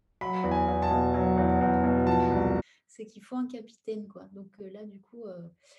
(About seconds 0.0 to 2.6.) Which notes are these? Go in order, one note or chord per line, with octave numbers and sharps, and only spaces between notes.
F#3 B5
E2
G#5
E2
A5
B2
F#3
E2
E2
B2
F3 A5
C2